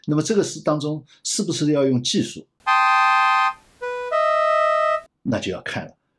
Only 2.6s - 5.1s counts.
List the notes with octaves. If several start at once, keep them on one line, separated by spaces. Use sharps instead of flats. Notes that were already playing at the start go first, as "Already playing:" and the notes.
G5 A5 C6 D#6
B4
D#5 E5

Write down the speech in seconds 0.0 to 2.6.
那么这个是当中是不是要用技术？